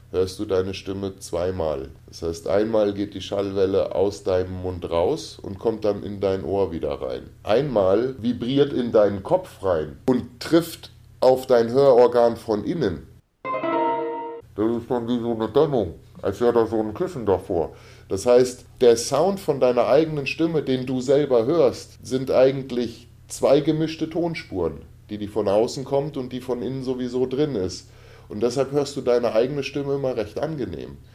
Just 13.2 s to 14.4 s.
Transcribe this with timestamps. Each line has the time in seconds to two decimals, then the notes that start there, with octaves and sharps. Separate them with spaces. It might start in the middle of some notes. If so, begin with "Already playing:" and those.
13.45 C5
13.54 D#5
13.63 E4
13.72 A#4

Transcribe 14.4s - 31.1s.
Das ist dann wie so eine Dämmung, als wäre da so ein Kissen davor. Das heißt, der Sound von deiner eigenen Stimme, den du selber hörst, sind eigentlich zwei gemischte Tonspuren, die die von außen kommt und die von innen sowieso drin ist. Und deshalb hörst du deine eigene Stimme immer recht angenehm.